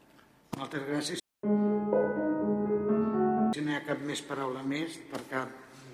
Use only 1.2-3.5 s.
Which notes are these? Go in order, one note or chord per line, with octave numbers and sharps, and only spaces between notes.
G#3
G#4
B4
D#4
G#3
G#4
A3
F#4
A3